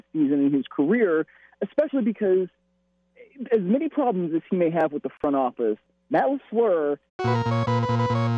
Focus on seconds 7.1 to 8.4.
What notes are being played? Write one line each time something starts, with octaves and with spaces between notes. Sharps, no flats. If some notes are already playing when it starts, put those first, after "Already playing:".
F#4
A#2 B4
A#4
A#2
C#5
A#2 B4
B4
A#2
B4
A#2
C#5